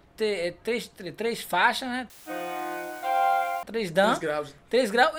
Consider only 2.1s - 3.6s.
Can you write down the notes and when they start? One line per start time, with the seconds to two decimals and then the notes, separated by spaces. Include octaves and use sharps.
2.27 F3 D#4 F#5
3.03 C5 F5 G5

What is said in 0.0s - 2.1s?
te- três, três, três faixas, né?